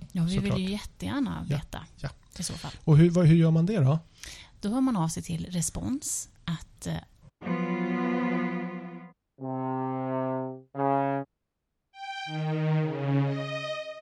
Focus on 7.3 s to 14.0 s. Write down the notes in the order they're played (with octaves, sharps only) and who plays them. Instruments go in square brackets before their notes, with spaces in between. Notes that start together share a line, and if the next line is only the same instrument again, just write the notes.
[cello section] F3 F#3 B3 F4
[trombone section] C3
C#3
[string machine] G5
D#3
C#3
D#5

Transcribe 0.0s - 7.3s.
Ja, vi vill ju jättegärna Ja, veta ja. i så fall. Och hur, hur gör man det då? Då hör man av sig till respons att, eh,